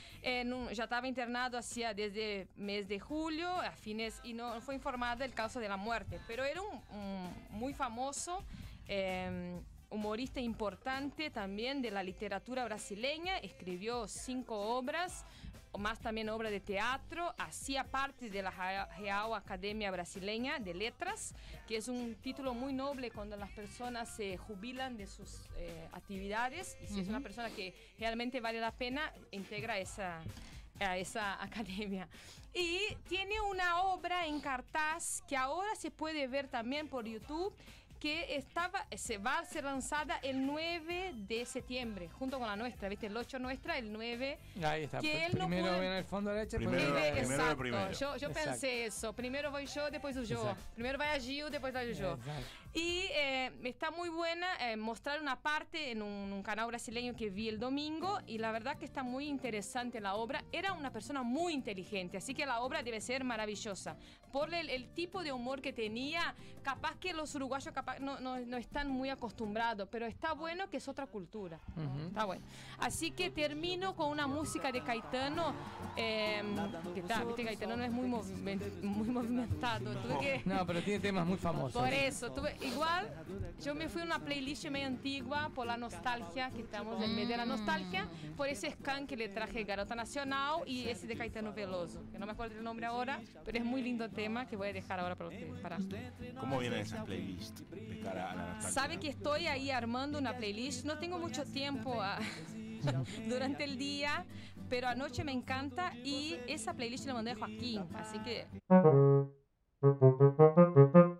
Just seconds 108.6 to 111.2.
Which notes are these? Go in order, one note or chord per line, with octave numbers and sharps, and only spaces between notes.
F#3
D#3
C#3
C#3
C3
C#3
D#3
F3
C#3
F3